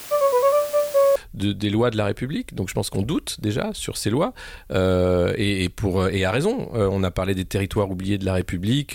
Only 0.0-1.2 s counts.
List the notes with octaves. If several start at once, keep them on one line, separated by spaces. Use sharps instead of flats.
D5
C#5
B4
C#5
D5
D5
C#5